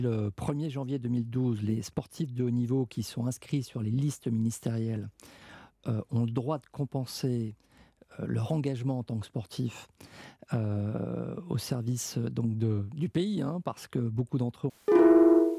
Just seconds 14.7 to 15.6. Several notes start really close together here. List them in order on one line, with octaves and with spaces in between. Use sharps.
G#4 F4 E4 A#4